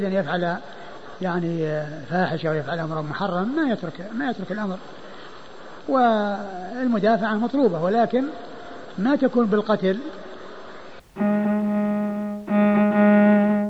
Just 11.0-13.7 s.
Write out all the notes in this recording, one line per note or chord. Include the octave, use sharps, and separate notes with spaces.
G#3
G#3
G#3
G#3